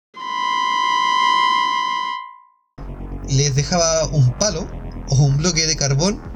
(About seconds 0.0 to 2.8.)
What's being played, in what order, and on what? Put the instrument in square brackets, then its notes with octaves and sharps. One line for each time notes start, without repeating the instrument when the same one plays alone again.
[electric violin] B5 C6